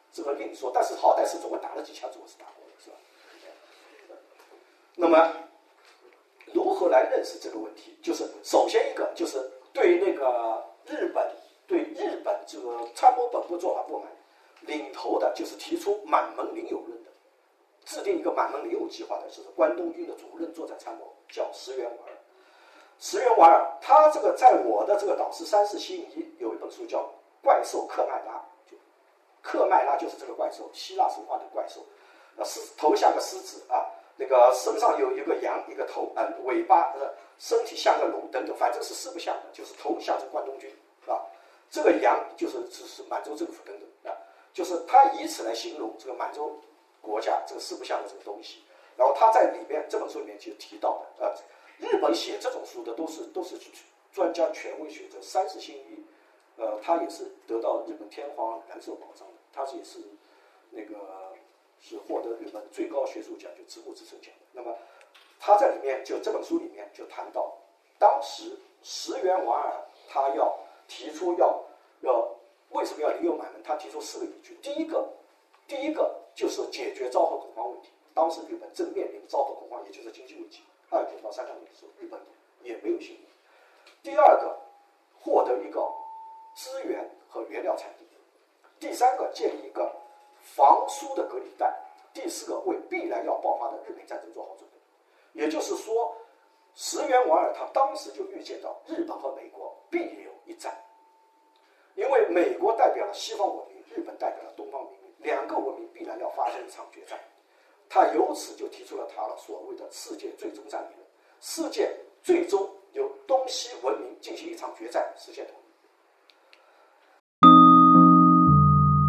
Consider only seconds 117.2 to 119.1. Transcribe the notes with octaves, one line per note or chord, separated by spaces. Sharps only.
F3 C4 D#4 D#6
F3 C4 D#4
F2 D3 G3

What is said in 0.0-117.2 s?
这个另说，但是好歹是中国打了几枪，中国是打过的，是吧？那么如何来认识这个问题？就是首先一个就是对那个日本对日本这个参谋本部做法不满，领头的就是提出满门领有论的，制定一个满门领有计划的，就是关东军的主任作战参谋，叫石原莞尔。石原莞尔，他这个在我的这个导师三世西尼有一本书叫《怪兽克麦拉》，就克麦拉就是这个怪兽，希腊神话的怪兽，那狮头像个狮子啊。那个身上有一个羊，一个头，呃，尾巴，呃，身体像个龙，等等，反正是四不像的，就是头像是关东军，是吧？这个羊就是只是满洲政府等等啊，就是他以此来形容这个满洲国家这个四不像的这个东西。然后他在里面这本书里面就提到的，呃，日本写这种书的都是都是专家权威学者，三世新一，呃，他也是得到日本天皇蓝色宝藏的，他是也是那个。是获得日本最高学术奖，就直木之成奖。那么他在里面就这本书里面就谈到，当时石原莞尔他要提出要要为什么要领有满门？他提出四个依据。第一个，第一个就是解决昭和恐慌问题。当时日本正面临昭和恐慌，也就是经济危机。二九到三三年的时候，日本也没有信用。第二个，获得一个资源和原料产地。第三个，建立一个。防苏的隔离带，第四个为必然要爆发的日美战争做好准备。也就是说，石原莞尔他当时就预见到日本和美国必有一战，因为美国代表了西方文明，日本代表了东方文明，两个文明必然要发生一场决战。他由此就提出了他的所谓的世界最终战理论：世界最终由东西文明进行一场决战，实现统一。